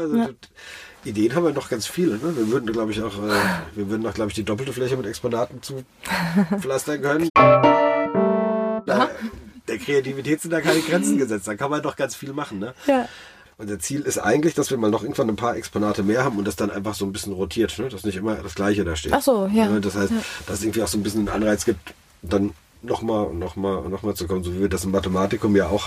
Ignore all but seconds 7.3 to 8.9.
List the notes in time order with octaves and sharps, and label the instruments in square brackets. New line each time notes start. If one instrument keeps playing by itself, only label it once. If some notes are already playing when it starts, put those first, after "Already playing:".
[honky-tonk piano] C3 E6 D7 [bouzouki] D4 A4 [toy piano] D#5 G5 C#6
[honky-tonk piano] D4 [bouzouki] A#4 [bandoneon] E5
[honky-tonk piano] G3 [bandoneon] A3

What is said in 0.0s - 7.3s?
Also d- Ideen haben wir noch ganz viele. Ne? Wir würden, glaube ich, auch, äh, wir würden auch, glaube ich, die doppelte Fläche mit Exponaten zupflastern können.